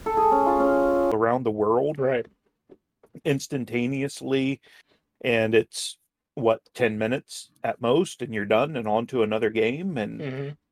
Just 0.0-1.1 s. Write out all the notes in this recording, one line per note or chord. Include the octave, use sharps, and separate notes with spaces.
A4
G#4
C#4
F4
C#4